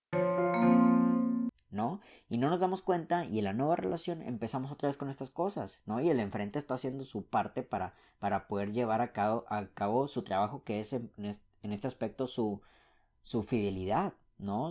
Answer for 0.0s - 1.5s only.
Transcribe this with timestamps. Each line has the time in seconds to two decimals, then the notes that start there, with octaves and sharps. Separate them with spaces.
0.13 F3 C#5
0.38 F4
0.54 A#3
0.62 F3 C4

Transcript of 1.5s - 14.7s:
¿no? Y no nos damos cuenta y en la nueva relación empezamos otra vez con estas cosas, ¿no? Y el enfrente está haciendo su parte para, para poder llevar a cabo, a cabo su trabajo que es en, en este aspecto su, su fidelidad, ¿no?